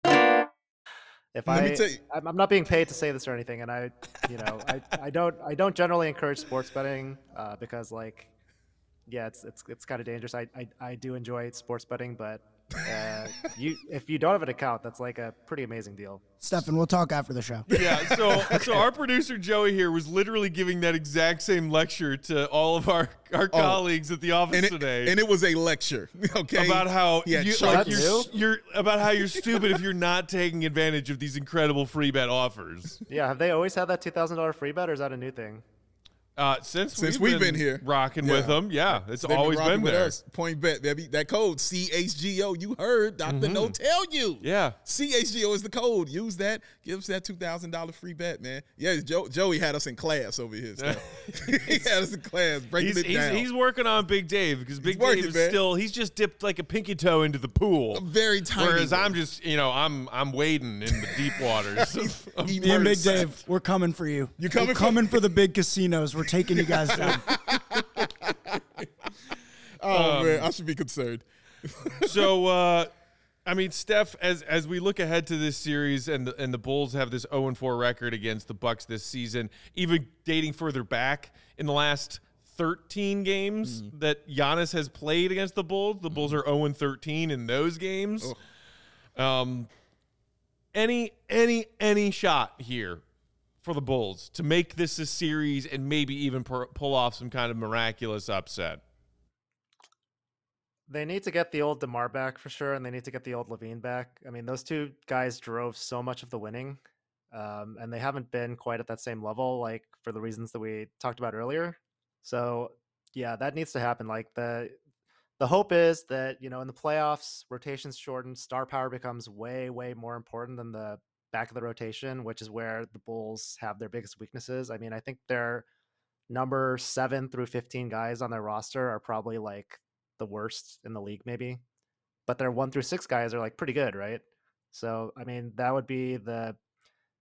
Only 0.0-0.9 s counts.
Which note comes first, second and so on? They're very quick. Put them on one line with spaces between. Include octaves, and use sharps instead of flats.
F4 B3 D4 A#3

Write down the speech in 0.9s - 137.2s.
if Let I, me tell you- I'm I'm not being paid to say this or anything, and I, you know, I, I don't I don't generally encourage sports betting uh, because like, yeah, it's it's it's kind of dangerous. I, I I do enjoy sports betting, but Uh, you, if you don't have an account, that's like a pretty amazing deal. Stefan, we'll talk after the show. Yeah, so so our producer Joey here was literally giving that exact same lecture to all of our, our colleagues at the office and it, today. and it was a lecture. Okay, about how Yeah, you, like you're, new? you're about how you're stupid if you're not taking advantage of these incredible free bet offers. Yeah, have they always had that two thousand dollar free bet, or is that a new thing? Uh, since Since we've, we've been here. rocking Yeah. with them, yeah, it's They've always rocking been with there. us. Point bet, baby. That code CHGO. You heard Doctor No tell you. Mm-hmm. Yeah. CHGO is the code. Use that. Give us that two thousand dollar free bet, man. Yeah, Joe, Joey had us in class over here. so. he had us in class breaking He's, it down. he's working on Big Dave because Big working, Dave is man. still he's just dipped like a pinky toe into the pool. very tiny. Whereas one. I'm just, you know, I'm I'm wading in the deep waters. of- of Me and Big. Dave, we're coming for you. You coming We're for- coming for the big casinos. We're taking you guys down. Oh Um, man, I should be concerned. so uh I mean, Steph, as as we look ahead to this series, and the, and the Bulls have this 0 and 4 record against the Bucks this season, even dating further back in the last 13 games that Giannis has played against the Bulls, the Bulls are 0 13 in those games. Um, any any any shot here for the Bulls to make this a series and maybe even pu- pull off some kind of miraculous upset. They need to get the old DeMar back for sure, and they need to get the old LaVine back. I mean, those two guys drove so much of the winning, um, and they haven't been quite at that same level, like for the reasons that we talked about earlier. So, yeah, that needs to happen. Like the the hope is that you know in the playoffs, rotations shorten, star power becomes way way more important than the back of the rotation, which is where the Bulls have their biggest weaknesses. I mean, I think their number seven through fifteen guys on their roster are probably like the worst in the league, maybe. But their one through six guys are like pretty good, right? So, I mean, that would be the